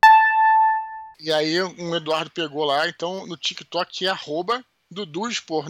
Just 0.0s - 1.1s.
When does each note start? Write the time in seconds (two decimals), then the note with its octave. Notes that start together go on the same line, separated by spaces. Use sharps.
0.03 A5